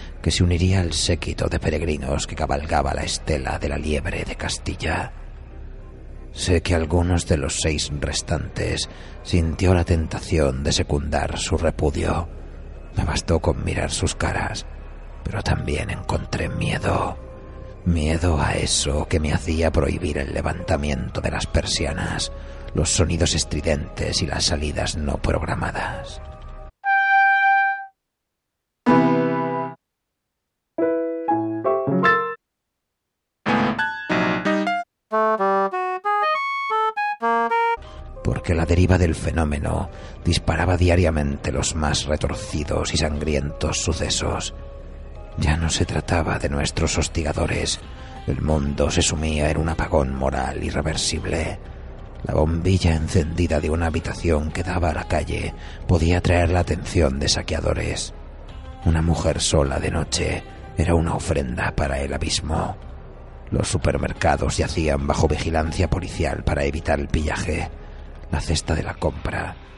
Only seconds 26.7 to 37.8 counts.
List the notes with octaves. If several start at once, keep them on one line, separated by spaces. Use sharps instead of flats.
G5
C3 E3 B3
E4 B4
A2 G#5
G4 C5 E5 C#6
C#3 F#3
A#4 C6 E6 A6
G#1 C#2 A2 A3 B3 G#5
A5 F#6 G#6
A#1 C3 F#3 D#4
G3 D#4 D#5
F5
A3
G3
F#4
G#4
D#5
C#6
A4
G#5
A#3
A#4